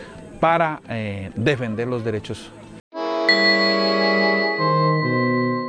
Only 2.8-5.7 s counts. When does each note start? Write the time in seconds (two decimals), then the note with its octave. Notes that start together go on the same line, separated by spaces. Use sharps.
2.95 A#3 C#4 E4 G#4
3.29 G3 B6
4.59 D#3 C5
5.03 B2 C5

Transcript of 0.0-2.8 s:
para eh, defender los derechos